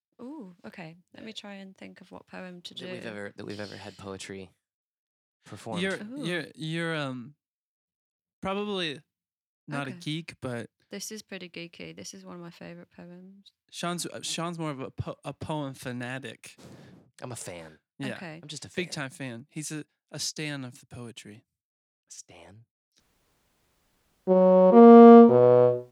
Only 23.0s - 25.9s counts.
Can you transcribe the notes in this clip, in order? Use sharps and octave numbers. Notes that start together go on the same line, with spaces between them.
F#3
A#3
B2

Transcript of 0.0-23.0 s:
Ooh, okay. Let me try and think of what poem to do. that we've ever that we've ever had poetry performed. You're Ooh. you're you're um probably not a geek, but This is pretty geeky. This is one of my favorite poems. Sean's uh, Sean's more of a po- a poem fanatic. I'm a fan. Yeah, Okay. I'm just a fan. big time fan. He's a a stan of the poetry. Stan.